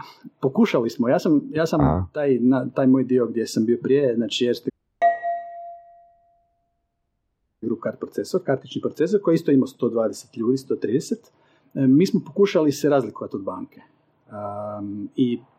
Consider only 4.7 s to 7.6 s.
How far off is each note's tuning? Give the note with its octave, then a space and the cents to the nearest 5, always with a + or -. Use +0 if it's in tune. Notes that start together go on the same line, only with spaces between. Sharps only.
F5 -25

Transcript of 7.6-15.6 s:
Group Card procesor, kartični procesor, koji isto ima 120 ljudi, 130. E, Mi smo pokušali se razlikovati od banke. Um, I